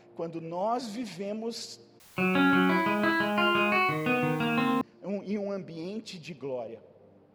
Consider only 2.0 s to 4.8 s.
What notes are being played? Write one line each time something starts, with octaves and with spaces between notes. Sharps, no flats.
F#3
C#4
F#3
E4
G#3
E4
G#3
F4
G#3
F#4
D#3
B3
D#3
A#3
C4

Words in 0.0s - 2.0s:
quando nós vivemos